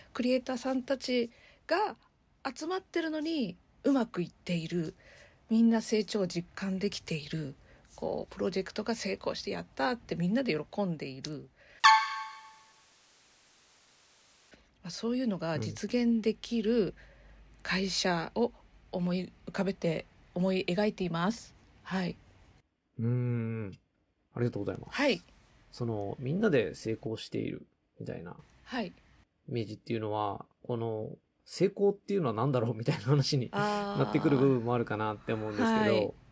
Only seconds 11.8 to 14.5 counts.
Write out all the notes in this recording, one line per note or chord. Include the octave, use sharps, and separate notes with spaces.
A5 C#6 G6 C7 C#7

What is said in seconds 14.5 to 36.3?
まあ、そういうのが実現できる会社を思い浮かべて、思い描いています。はい。うーん。ありがとうございます。はい。その、みんなで成功している、みたいなはい。イメージっていうのは、この、成功っていうのは何だろうみたいな話にあなってくる部分もあるかなって思うんですけど、はい